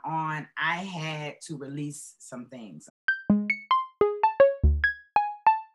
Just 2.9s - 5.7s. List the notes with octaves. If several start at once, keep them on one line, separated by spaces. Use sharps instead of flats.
G6
G#3
C#7
C6
G#4
A5
C#5
D2
G#6
G#5
A5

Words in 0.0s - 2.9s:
on, I had to release some things.